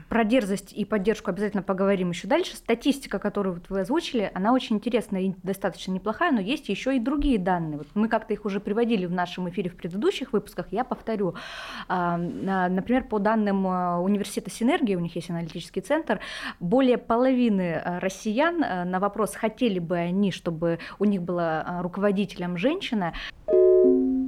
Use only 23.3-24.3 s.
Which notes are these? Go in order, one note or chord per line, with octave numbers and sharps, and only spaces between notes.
F#4 A4 D#5
C4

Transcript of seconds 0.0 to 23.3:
Про дерзость и поддержку обязательно поговорим еще дальше. Статистика, которую вот вы озвучили, она очень интересная и достаточно неплохая, но есть еще и другие данные. Вот мы как-то их уже приводили в нашем эфире в предыдущих выпусках, я повторю. А, например, по данным а, университета Синергии, у них есть аналитический центр, более половины а, россиян на вопрос, хотели бы они, чтобы у них была руководителем женщина,